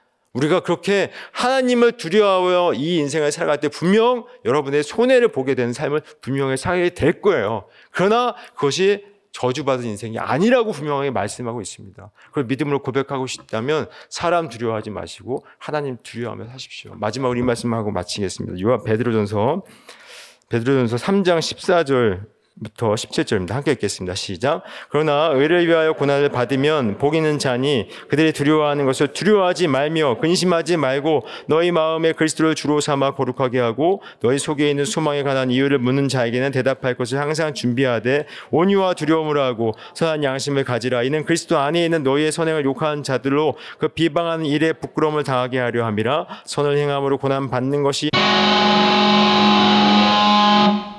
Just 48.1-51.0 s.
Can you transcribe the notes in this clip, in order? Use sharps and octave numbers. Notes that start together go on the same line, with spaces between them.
G#3 F#4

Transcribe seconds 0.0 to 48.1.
우리가 그렇게 하나님을 두려워하여 이 인생을 살아갈 때 분명 여러분의 손해를 보게 되는 삶을 분명히 살게 될 거예요. 그러나 그것이 저주받은 인생이 아니라고 분명하게 말씀하고 있습니다. 그걸 믿음으로 고백하고 싶다면 사람 두려워하지 마시고 하나님 두려워하며 사십시오. 마지막으로 이 말씀하고 마치겠습니다. 요한 베드로전서 베드로전서 3장 14절 17절입니다. 함께 읽겠습니다. 시작. 그러나 의를 위하여 고난을 받으면 복 있는 자니 그들이 두려워하는 것을 두려워하지 말며 근심하지 말고 너희 마음에 그리스도를 주로 삼아 거룩하게 하고 너희 속에 있는 소망에 관한 이유를 묻는 자에게는 대답할 것을 항상 준비하되 온유와 두려움으로 하고 선한 양심을 가지라 이는 그리스도 안에 있는 너희의 선행을 욕하는 자들로 그 비방하는 일에 부끄러움을 당하게 하려 함이라 선을 행함으로 고난 받는 것이